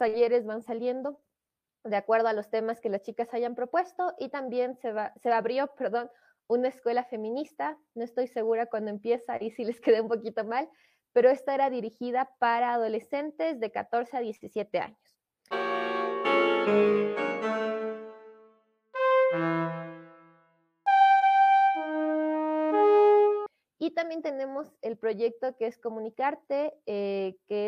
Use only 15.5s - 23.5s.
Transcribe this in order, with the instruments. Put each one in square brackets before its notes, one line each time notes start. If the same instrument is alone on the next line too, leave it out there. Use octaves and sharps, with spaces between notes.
[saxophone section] F3 A#3 F#4 G4 C#5
G#3 C4 C#4 F4 A4
G2 D#3 G#3
F#3 A#3 C#4 D4 C#5
A3
[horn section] C5
E3
[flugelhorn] G5
G5
D#4
G#4